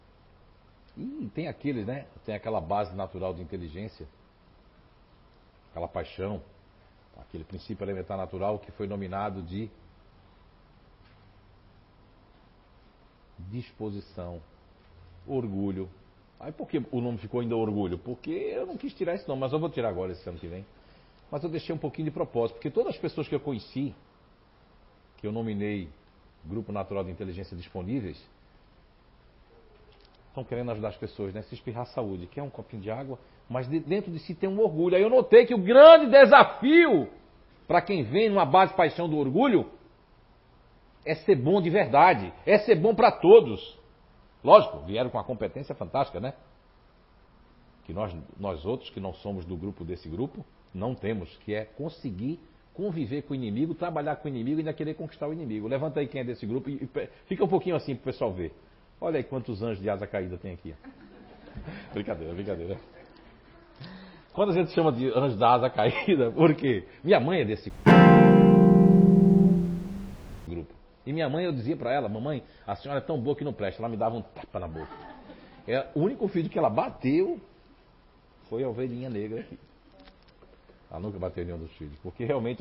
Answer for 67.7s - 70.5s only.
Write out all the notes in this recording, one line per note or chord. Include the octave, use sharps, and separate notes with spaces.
D3 F3 G3 A#3 C4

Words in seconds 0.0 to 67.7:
E tem aqueles, né? Tem aquela base natural de inteligência, aquela paixão, aquele princípio elementar natural que foi nominado de disposição, orgulho, Aí por que o nome ficou ainda orgulho? Porque eu não quis tirar esse nome, mas eu vou tirar agora esse ano que vem. Mas eu deixei um pouquinho de propósito, porque todas as pessoas que eu conheci, que eu nominei Grupo Natural de Inteligência Disponíveis, estão querendo ajudar as pessoas, né? Se espirrar saúde, que é um copinho de água, mas dentro de si tem um orgulho. Aí eu notei que o grande desafio para quem vem numa base paixão do orgulho é ser bom de verdade, é ser bom para todos. Lógico, vieram com a competência fantástica, né? Que nós, nós outros, que não somos do grupo desse grupo, não temos, que é conseguir conviver com o inimigo, trabalhar com o inimigo e ainda querer conquistar o inimigo. Levanta aí quem é desse grupo e, fica um pouquinho assim para o pessoal ver. Olha aí quantos anjos de asa caída tem aqui. brincadeira, brincadeira. Quando a gente chama de anjo da asa caída, por quê? Minha mãe é desse